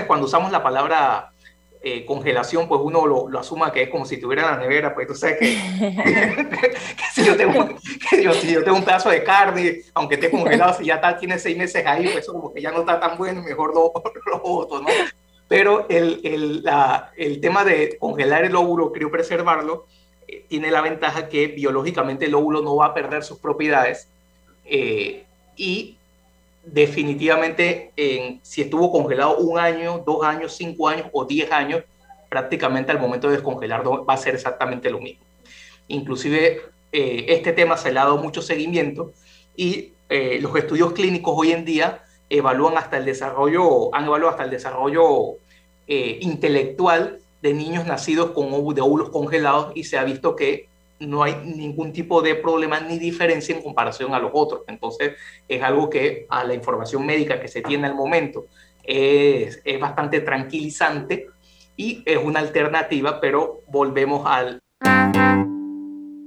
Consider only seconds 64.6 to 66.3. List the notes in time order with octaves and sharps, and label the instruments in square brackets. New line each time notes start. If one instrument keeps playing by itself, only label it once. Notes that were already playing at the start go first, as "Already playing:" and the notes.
[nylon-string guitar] G2 [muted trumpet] C4
[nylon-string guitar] G2 [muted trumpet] C4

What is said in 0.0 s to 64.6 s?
que cuando usamos la palabra eh, congelación, pues uno lo, lo, asuma que es como si tuviera la nevera, pues tú sabes que, si, yo tengo, un pedazo de carne, aunque esté congelado, si ya está, tiene seis meses ahí, pues eso como que ya no está tan bueno, mejor lo, lo voto, ¿no? Pero el, el, la, el, tema de congelar el óvulo, creo preservarlo, eh, tiene la ventaja que biológicamente el óvulo no va a perder sus propiedades eh, y definitivamente en, si estuvo congelado un año, dos años, cinco años o diez años, prácticamente al momento de descongelarlo va a ser exactamente lo mismo. Inclusive eh, este tema se le ha dado mucho seguimiento y eh, los estudios clínicos hoy en día evalúan hasta el desarrollo, han evaluado hasta el desarrollo eh, intelectual de niños nacidos con de óvulos congelados y se ha visto que no hay ningún tipo de problema ni diferencia en comparación a los otros. Entonces, es algo que a la información médica que se tiene al momento es, es bastante tranquilizante y es una alternativa, pero volvemos al,